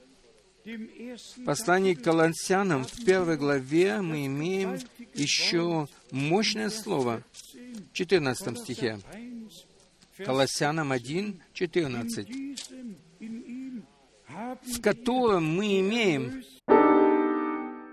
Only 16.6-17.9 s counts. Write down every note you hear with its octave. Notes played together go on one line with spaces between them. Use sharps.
B3 D4 D#4 G4 A4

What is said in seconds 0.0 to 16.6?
В послании к Колоссянам в первой главе мы имеем еще мощное слово. В 14 стихе. Колоссянам 1, 14, в котором мы имеем